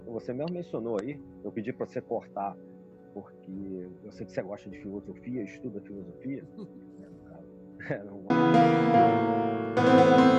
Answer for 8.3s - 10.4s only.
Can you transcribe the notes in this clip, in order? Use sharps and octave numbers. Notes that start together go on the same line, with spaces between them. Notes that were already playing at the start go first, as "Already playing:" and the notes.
Already playing: C#3 E3 B3
A#3
A2 F#3 A#3
A2 E3 B3
C4
B3
C4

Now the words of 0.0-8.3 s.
você mesmo mencionou aí, eu pedi para você cortar, porque eu sei que você gosta de filosofia, estuda filosofia, né, caso, no